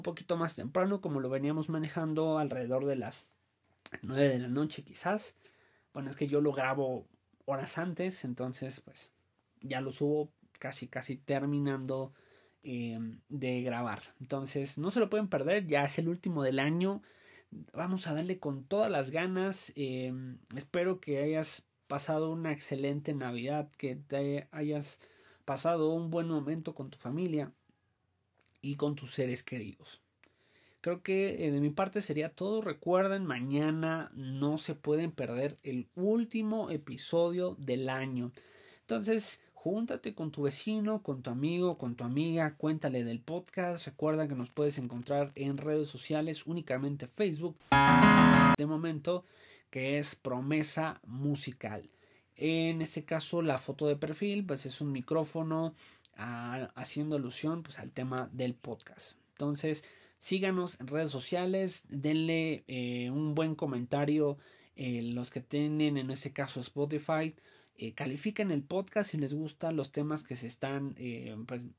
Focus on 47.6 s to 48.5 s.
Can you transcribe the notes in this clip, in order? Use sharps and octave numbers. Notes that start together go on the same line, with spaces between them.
C#3 G#5
E2
G#3
E2
C#3